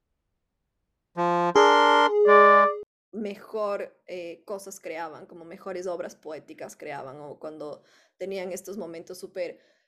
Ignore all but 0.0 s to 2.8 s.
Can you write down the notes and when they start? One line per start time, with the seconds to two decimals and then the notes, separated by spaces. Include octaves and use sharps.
1.17 F3
1.56 D4 G#4 A#4 C6
2.27 G#3 D5